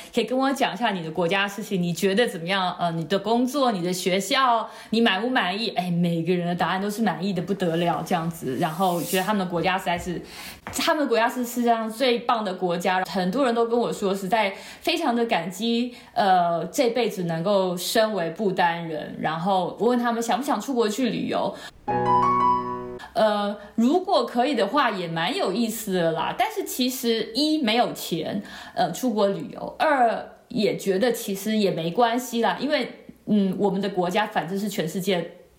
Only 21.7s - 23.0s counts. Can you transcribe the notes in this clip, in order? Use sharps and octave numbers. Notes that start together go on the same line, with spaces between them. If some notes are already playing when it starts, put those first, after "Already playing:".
B2 F#3 B3 G#5
B5
C#6
B5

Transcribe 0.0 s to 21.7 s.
可以跟我讲一下你的国家事情，你觉得怎么样？呃，你的工作、你的学校，你满不满意？哎，每个人的答案都是满意的不得了，这样子。然后觉得他们的国家实在是，他们的国家是世界上最棒的国家。很多人都跟我说，实在非常的感激，呃，这辈子能够身为不丹人。然后我问他们想不想出国去旅游？